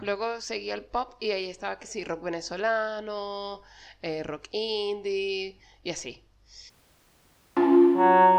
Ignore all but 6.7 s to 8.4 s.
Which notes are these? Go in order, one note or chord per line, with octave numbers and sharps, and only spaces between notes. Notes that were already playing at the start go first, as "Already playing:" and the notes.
C#4 F4 A5
F#3